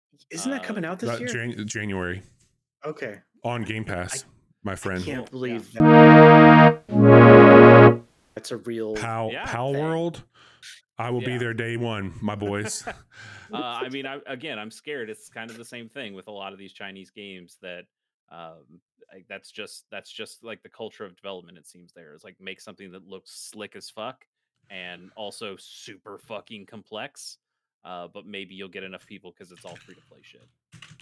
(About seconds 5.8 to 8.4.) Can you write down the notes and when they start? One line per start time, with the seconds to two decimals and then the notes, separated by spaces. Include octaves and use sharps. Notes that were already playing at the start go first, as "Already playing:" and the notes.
Already playing: D#3 A#3 D#4
6.91 A#2 G#3 C#4